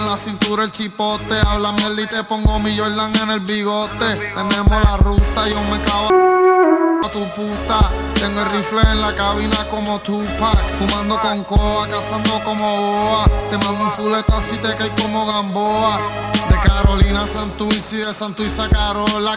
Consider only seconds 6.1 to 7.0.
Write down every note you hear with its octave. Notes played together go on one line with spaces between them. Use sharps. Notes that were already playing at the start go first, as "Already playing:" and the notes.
Already playing: F#4
D#4
E4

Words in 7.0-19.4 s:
a tu puta. Tengo el rifle en la cabina como Tupac. Fumando con coa, cazando como boa. Te mando un fuletazo y te caes como Gamboa. De Carolina y de Santurce a Carola.